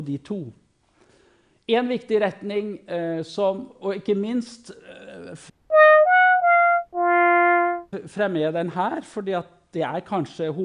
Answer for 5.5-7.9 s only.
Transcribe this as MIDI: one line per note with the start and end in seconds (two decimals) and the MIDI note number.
5.72 6.02 75
6.05 6.38 78
6.41 6.78 77
6.95 7.80 65